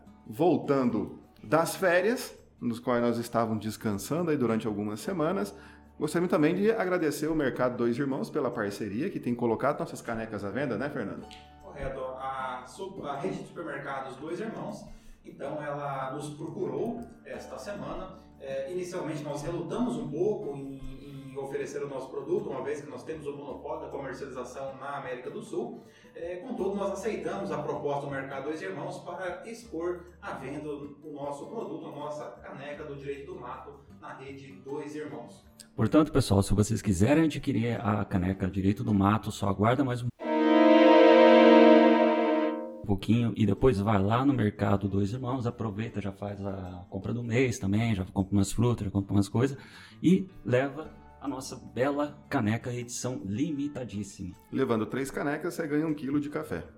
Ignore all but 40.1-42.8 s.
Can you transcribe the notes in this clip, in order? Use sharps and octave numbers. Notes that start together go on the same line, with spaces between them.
A#3 D#4 E4 C5